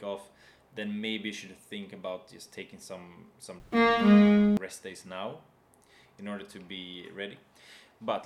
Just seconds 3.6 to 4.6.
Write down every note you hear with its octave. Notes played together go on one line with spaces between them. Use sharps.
A#3
G#3